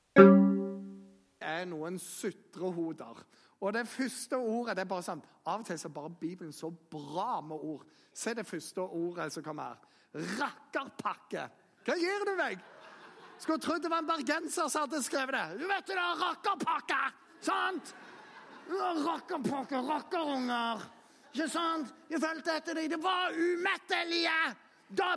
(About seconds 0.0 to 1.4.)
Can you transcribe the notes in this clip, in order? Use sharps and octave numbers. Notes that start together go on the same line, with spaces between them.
G3 C#4